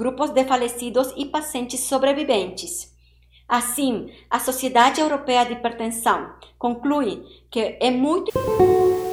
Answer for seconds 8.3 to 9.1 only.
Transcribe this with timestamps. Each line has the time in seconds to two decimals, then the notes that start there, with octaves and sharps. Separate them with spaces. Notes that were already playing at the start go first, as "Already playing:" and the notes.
8.36 C5
8.48 A4
8.60 F#4